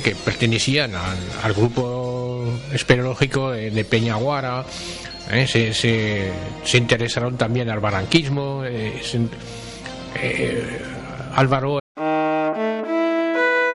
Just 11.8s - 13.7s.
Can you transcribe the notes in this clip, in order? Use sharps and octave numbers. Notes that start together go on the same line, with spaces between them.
D#3
A3
E4
B4